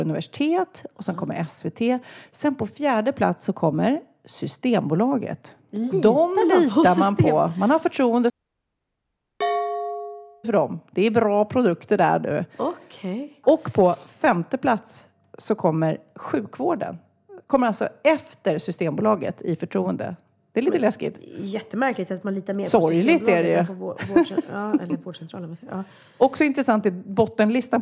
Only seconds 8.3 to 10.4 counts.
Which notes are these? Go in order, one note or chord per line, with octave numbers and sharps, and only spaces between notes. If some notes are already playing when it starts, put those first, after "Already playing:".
G#4 F5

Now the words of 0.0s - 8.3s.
universitet och sen kommer SVT. Sen på fjärde plats så kommer Systembolaget. Litar de man på litar man System- på. Man har förtroende